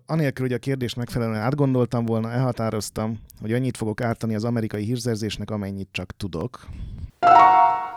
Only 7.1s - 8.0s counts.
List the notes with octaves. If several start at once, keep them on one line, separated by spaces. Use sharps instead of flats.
F5 F#5 A#5 C#6 E6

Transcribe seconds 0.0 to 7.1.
Anélkül, hogy a kérdést megfelelően átgondoltam volna, elhatároztam, hogy annyit fogok ártani az amerikai hírszerzésnek, amennyit csak tudok.